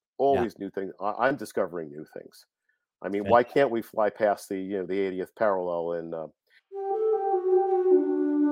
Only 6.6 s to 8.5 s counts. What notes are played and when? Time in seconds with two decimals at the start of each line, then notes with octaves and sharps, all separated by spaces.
6.72 G4
6.92 A4
7.12 G4
7.31 F#4
7.51 G4
7.65 G4
7.71 F#4
7.91 D4